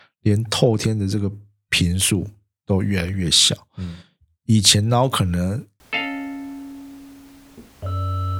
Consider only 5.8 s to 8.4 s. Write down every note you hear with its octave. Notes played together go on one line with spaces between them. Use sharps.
C#4 A4 D#5 F5
F#2 D5 E6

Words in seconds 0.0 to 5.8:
连透天的这个平数都越来越小。嗯，以前然后可能